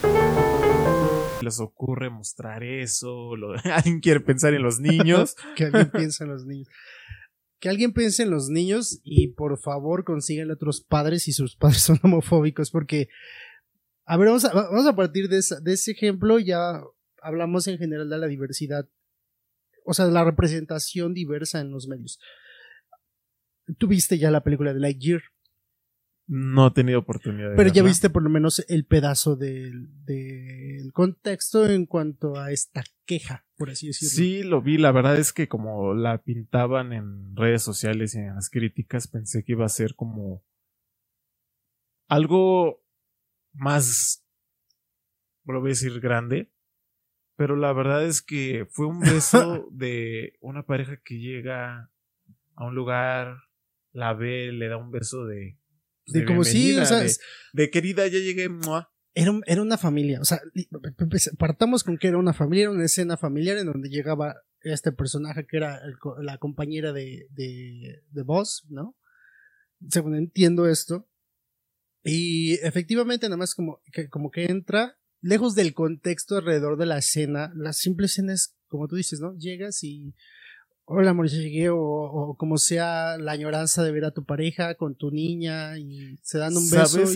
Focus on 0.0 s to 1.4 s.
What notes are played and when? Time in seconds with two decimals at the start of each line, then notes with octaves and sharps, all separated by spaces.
0.04 D#2 G#4
0.15 A4
0.20 D#2
0.36 C#2 A4
0.53 C#3
0.63 G#4
0.69 D#2 A4
0.85 E3 C5
1.02 D#3